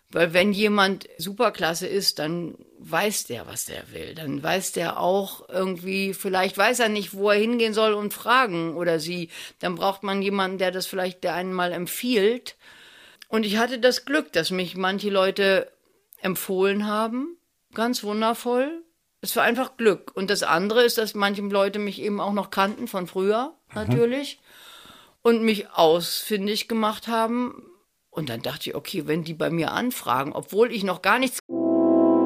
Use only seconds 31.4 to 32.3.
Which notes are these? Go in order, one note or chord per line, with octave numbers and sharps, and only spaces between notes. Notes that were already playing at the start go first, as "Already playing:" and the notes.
B2 G#3 C4 E4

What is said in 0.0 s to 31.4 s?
Weil wenn jemand superklasse ist, dann weiß der, was der will. Dann weiß der auch irgendwie, vielleicht weiß er nicht, wo er hingehen soll und fragen oder sie. Dann braucht man jemanden, der das vielleicht der einen mal empfiehlt. Und ich hatte das Glück, dass mich manche Leute empfohlen haben. Ganz wundervoll. Es war einfach Glück. Und das andere ist, dass manche Leute mich eben auch noch kannten von früher, mhm. Und mich ausfindig gemacht haben und dann dachte ich, okay, wenn die bei mir anfragen, obwohl ich noch gar nichts